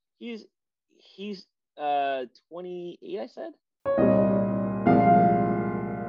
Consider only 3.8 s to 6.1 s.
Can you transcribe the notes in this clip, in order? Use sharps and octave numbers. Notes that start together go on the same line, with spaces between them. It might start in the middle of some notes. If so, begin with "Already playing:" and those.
C#5
C2 A#2 G3 D#5
C2 A#2 F3 G#3 F5